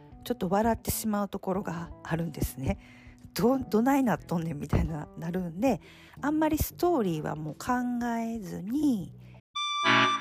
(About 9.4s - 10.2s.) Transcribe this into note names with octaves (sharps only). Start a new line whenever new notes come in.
D6
B2 A3 C#4 E4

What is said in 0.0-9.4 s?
ちょっと笑ってしまうところが あるんですね。ど、どないなっとんねんみたいな、なるんで、あんまりストーリーはもう考えずに、